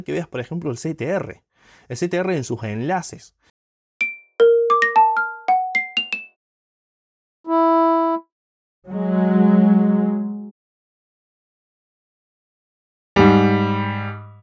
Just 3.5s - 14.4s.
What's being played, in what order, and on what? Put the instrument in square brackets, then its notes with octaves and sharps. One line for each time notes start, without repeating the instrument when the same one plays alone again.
[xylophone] D7
A#4
D6
A#6
A5
F6
F#5
C7
F7
E7
[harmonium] E4
[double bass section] F#3 G#3
[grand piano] G#2 G3